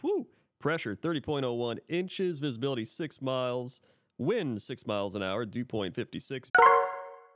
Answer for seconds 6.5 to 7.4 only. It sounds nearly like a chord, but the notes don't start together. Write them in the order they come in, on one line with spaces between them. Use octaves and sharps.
F#5 A#4 C6 C#5